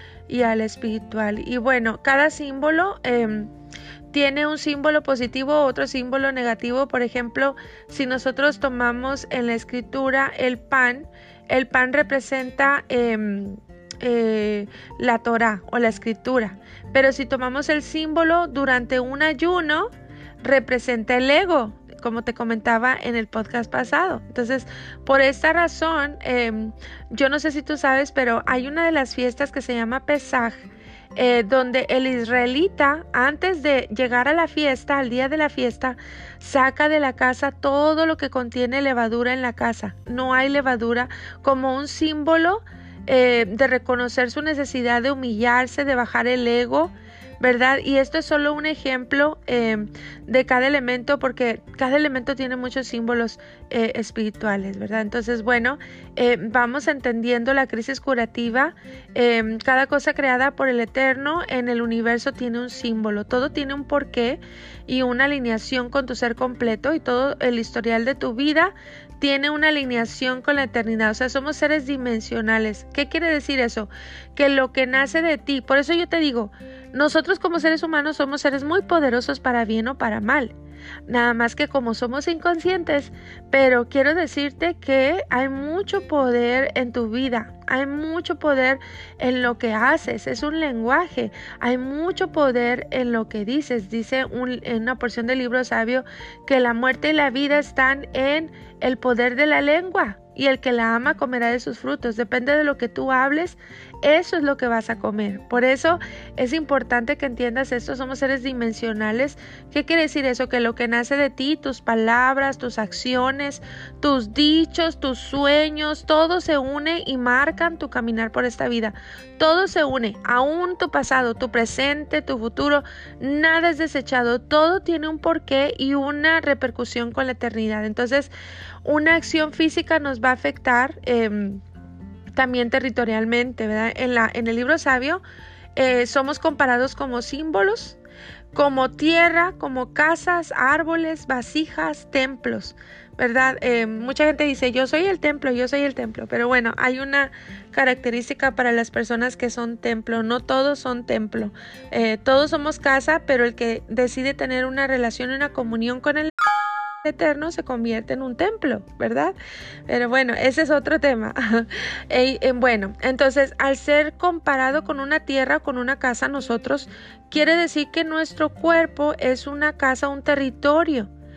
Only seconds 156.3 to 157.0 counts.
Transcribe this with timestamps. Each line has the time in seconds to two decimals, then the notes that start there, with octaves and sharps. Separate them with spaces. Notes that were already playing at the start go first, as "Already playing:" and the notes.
156.39 F6
156.41 D#6
156.44 G#6
156.47 G#5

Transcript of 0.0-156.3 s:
y al espiritual. Y bueno, cada símbolo em, tiene un símbolo positivo, otro símbolo negativo. Por ejemplo, si nosotros tomamos en la escritura el pan, el pan representa em, eh, la Torah o la escritura. Pero si tomamos el símbolo durante un ayuno, representa el ego, como te comentaba en el podcast pasado. Entonces, por esta razón, em, yo no sé si tú sabes, pero hay una de las fiestas que se llama Pesaj, eh, donde el israelita, antes de llegar a la fiesta, al día de la fiesta, saca de la casa todo lo que contiene levadura en la casa. No hay levadura como un símbolo eh, de reconocer su necesidad de humillarse, de bajar el ego, ¿verdad? Y esto es solo un ejemplo em, de cada elemento porque cada elemento tiene muchos símbolos eh, espirituales, ¿verdad? Entonces, bueno, eh, vamos entendiendo la crisis curativa. Em, cada cosa creada por el Eterno en el universo tiene un símbolo, todo tiene un porqué y una alineación con tu ser completo y todo el historial de tu vida tiene una alineación con la eternidad. O sea, somos seres dimensionales. ¿Qué quiere decir eso? Que lo que nace de ti, por eso yo te digo, nosotros como seres humanos somos seres muy poderosos para bien o para mal. Nada más que como somos inconscientes, pero quiero decirte que hay mucho poder en tu vida, hay mucho poder en lo que haces, es un lenguaje, hay mucho poder en lo que dices. Dice en una porción del libro sabio que la muerte y la vida están en el poder de la lengua. y el que la ama comerá de sus frutos. Depende de lo que tú hables, eso es lo que vas a comer. Por eso es importante que entiendas esto, somos seres dimensionales. ¿Qué quiere decir eso? Que lo que nace de ti, tus palabras, tus acciones, tus dichos, tus sueños, todo se une y tu caminar por esta vida. Todo se une, aún tu pasado, tu presente, tu futuro, nada es desechado, todo tiene un porqué y una repercusión con la eternidad. Entonces, una acción física nos va a afectar em, también territorialmente, ¿verdad? En, la, en el libro sabio eh, somos comparados como símbolos, como tierra, como casas, árboles, vasijas, templos. ¿Verdad? Eh, mucha gente dice, yo soy el templo, yo soy el templo, pero bueno, hay una característica para las personas que son templo, no todos son templo, eh, todos somos casa, pero el que decide tener una relación, una comunión con el